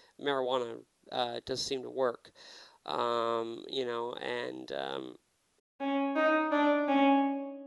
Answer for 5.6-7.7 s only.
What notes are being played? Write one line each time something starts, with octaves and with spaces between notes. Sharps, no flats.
C#4
D#4
D4
C#4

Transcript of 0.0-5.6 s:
Marijuana uh, does seem to work, um, you know, and um,